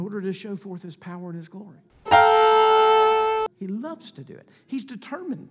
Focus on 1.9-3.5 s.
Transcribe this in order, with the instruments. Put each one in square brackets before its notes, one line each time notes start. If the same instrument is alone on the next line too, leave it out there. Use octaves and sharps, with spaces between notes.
[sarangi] A4 [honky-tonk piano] F5 G5 A#5